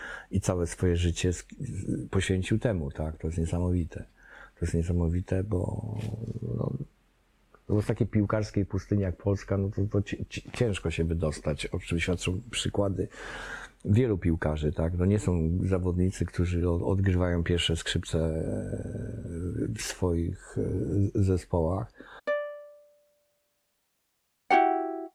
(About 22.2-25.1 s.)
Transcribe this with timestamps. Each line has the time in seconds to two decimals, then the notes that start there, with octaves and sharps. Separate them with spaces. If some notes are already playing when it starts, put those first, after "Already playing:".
22.27 D5
24.50 E4 F#4 G4 F#5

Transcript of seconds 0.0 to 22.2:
i całe swoje życie poświęcił temu, tak? To jest niesamowite. To jest niesamowite, bo no, no bo z takiej piłkarskiej pustyni jak Polska, no to, to ci- ci- ciężko się wydostać. O czym świadczą przykłady wielu piłkarzy, tak? No nie są zawodnicy, którzy odgrywają pierwsze skrzypce e, w swoich e, zespołach,